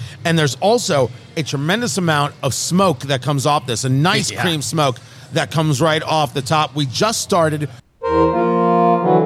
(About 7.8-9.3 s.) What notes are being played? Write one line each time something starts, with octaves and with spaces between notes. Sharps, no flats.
E2 A#4 C5
F3 A#3 F4
D3 E3 F#3